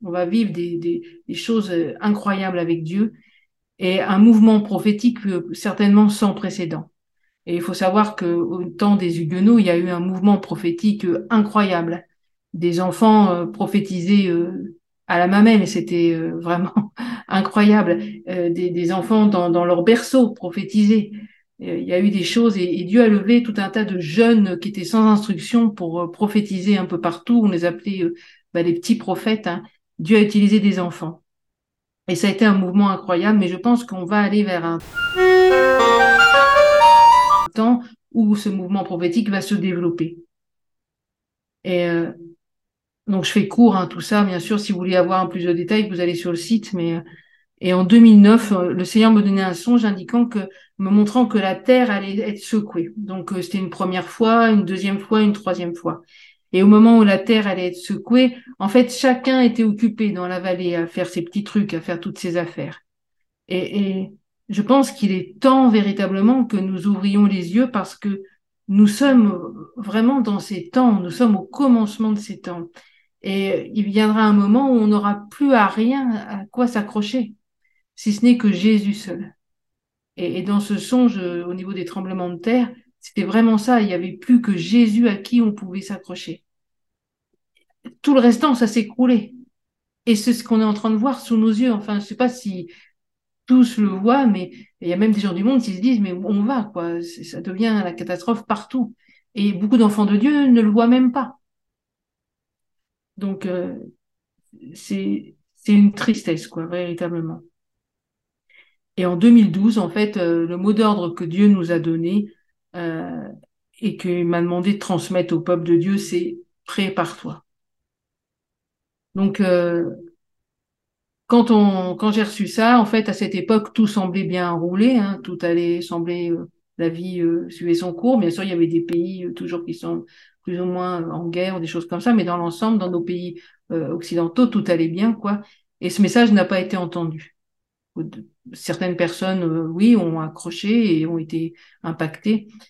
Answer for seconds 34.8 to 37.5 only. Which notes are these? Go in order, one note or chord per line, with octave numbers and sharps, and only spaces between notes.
F6
F#4
C4
A#3
G5
F6
C#5
D5
A#5
B5
D6